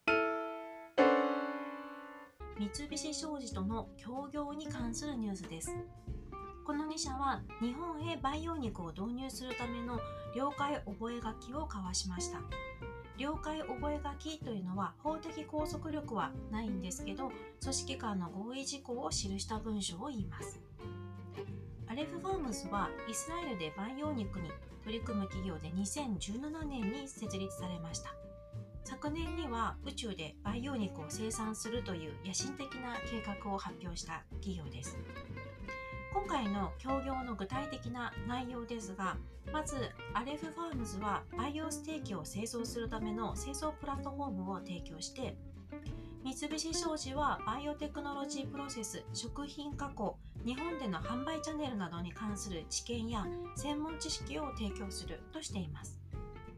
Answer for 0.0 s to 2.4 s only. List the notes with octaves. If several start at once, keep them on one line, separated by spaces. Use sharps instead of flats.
E4 A4 F6 D#7
C#4 D4 A4 B4 C5 F#5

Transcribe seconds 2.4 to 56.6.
三菱商事との協業に関するニュースです。この2社は日本へ培養肉を導入するための 了解覚書を交わしました。了解覚書というのは法的拘束力はないんですけど組織間の合意事項を記した文書を言います。アレフファームズはイスラエルで培養肉に 取り組む企業で2017年に設立されました。昨年には宇宙で培養肉を生産するという野心的な計画を発表した企業です。今回の協業の具体的な内容ですがまずアレフファームズは培養ステーキを製造するための製造プラットフォームを提供して三菱商事はバイオテクノロジープロセス食品加工日本での販売チャンネルなどに関する知見や専門知識を提供するとしています。